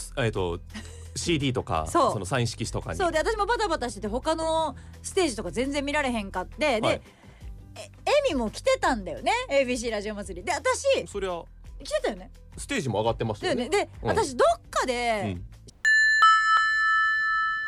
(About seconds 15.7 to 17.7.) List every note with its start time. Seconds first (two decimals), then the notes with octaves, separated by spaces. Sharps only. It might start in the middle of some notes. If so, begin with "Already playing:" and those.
15.85 A6
16.22 E6
16.57 E6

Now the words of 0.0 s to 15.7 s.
えっと CD とかそのサイン色紙とかに。そう。で私もバタバタしてて他のステージとか全然見られへんかって。で、はい。えエミも来てたんだよね ABC ラジオ祭り。で私そりゃ。来てたよね。ステージも上がってましたよね。で、うん。私どっかで、うん。